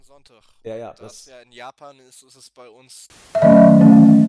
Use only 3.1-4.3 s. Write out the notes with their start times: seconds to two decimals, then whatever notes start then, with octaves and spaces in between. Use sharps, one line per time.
3.35 E5
3.42 D#3 F#3 A3 C#4 D#5
3.80 E3 A3 C#4